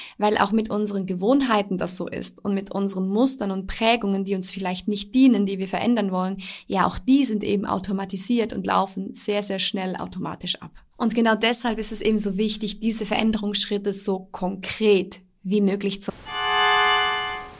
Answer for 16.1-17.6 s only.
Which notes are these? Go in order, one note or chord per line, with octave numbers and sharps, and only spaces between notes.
G#4 F#5 A5 C6 D6 F#6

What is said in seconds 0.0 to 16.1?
weil auch mit unseren Gewohnheiten das so ist und mit unseren Mustern und Prägungen, die uns vielleicht nicht dienen, die wir verändern wollen, ja, auch die sind eben automatisiert und laufen sehr, sehr schnell automatisch ab. Und genau deshalb ist es eben so wichtig, diese Veränderungsschritte so konkret wie möglich zu